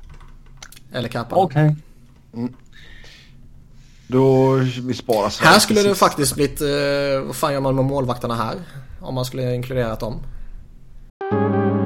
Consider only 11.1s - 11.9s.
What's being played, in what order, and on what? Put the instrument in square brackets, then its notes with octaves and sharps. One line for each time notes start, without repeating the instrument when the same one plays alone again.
[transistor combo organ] G4
G#2 G3 C#4 G#4
G4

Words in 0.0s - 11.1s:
Eller Kapanen. Okej. Då vi sparar så Här skulle det faktiskt blivit... Eh, vad fan gör man med målvakterna här? Om man skulle inkluderat dem.